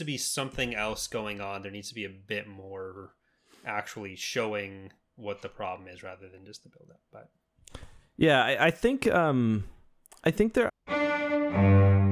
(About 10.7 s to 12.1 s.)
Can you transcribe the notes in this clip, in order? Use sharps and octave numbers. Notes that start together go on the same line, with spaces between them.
D4
G2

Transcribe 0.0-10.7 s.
be something else going on. There needs to be a bit more actually showing what the problem is rather than just the build up. But Yeah, I, I think um I think there